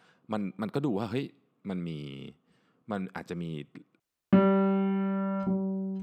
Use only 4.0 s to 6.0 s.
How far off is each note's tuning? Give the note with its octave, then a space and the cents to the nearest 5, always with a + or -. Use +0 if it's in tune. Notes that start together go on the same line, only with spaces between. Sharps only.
G3 -15
G3 -35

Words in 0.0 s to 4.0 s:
มันมันก็ดูว่าเฮ้ยมันมีมันอาจจะมี